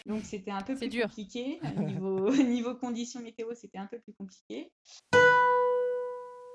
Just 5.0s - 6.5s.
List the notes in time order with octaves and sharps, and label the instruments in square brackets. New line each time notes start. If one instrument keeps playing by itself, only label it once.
[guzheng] B4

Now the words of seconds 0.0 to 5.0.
Donc c'était un peu plus compliqué. Niveau, niveau conditions météo, c'était un peu plus compliqué.